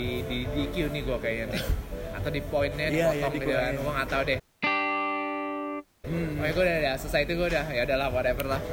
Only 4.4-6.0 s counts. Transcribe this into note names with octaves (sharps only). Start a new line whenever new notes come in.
D4 G4